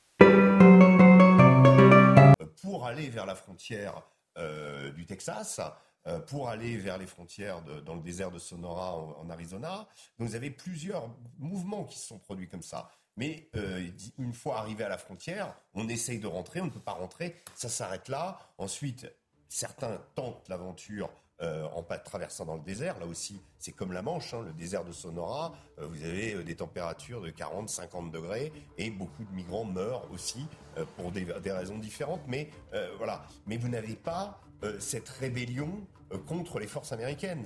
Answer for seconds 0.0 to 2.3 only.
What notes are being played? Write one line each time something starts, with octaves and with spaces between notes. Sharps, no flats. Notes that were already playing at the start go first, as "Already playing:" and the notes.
G3 B4
F#3 C5
C#5
F#3 C5
C#5
C3 D5
C#5
G3
D5
C#3 E5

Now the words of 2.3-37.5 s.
pour aller vers la frontière du Texas euh, pour aller vers les frontières dans le désert de Sonora en, Arizona. Donc vous avez plusieurs mouvements qui se sont produits comme ça. Mais euh, une fois arrivé à la frontière, on essaye de rentrer, on ne peut pas rentrer, ça s'arrête là. Ensuite, certains tentent l'aventure euh, en pas traversant dans le désert. Là aussi, c'est comme la Manche, hein, le désert de Sonora. vous avez des températures de 40, 50 degrés et beaucoup de migrants meurent aussi pour des, des, raisons différentes. Mais voilà. Mais vous n'avez pas euh, cette rébellion euh, contre les forces américaines.